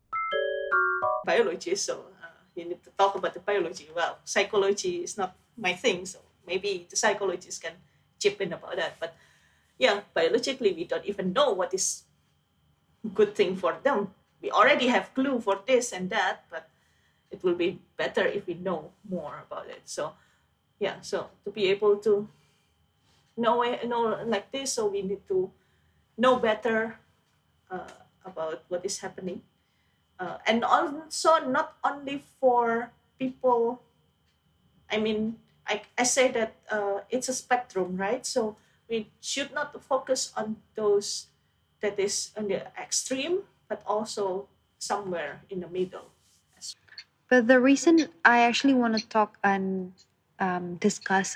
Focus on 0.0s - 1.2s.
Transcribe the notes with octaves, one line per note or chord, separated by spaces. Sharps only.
E6 C7
G4 A4 C#5 D5 G#6 G7
F#4 C#6 D6 F6 G6
D5 D#5 F#5 B5 C#6 D6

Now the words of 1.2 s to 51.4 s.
biologist so uh, you need to talk about the biology well psychology is not my thing so maybe the psychologists can chip in about that but yeah, biologically we don't even know what is good thing for them. We already have clue for this and that, but it will be better if we know more about it. So yeah, so to be able to know know like this, so we need to know better uh, about what is happening, uh, and also not only for people. I mean, I, I say that uh, it's a spectrum, right? So we should not focus on those that is on the extreme, but also somewhere in the middle. But the reason I actually want to talk and um, discuss